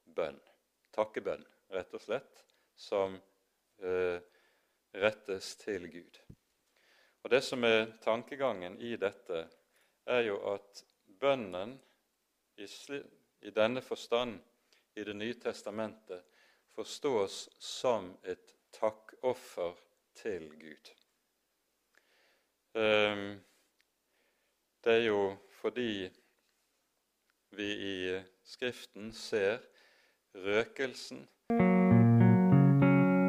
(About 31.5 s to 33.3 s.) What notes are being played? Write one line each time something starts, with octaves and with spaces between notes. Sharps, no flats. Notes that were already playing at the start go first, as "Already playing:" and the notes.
Already playing: A#3
F#3
A#2
F#3
C#3
F#3 C#4